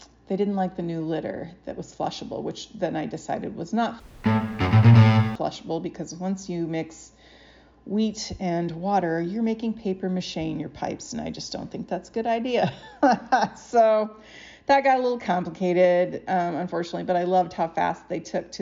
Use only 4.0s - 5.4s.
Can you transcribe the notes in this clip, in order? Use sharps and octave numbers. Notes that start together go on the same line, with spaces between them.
A2
F#2
A2
A#2
A2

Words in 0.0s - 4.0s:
they didn't like the new litter that was flushable, which then I decided was not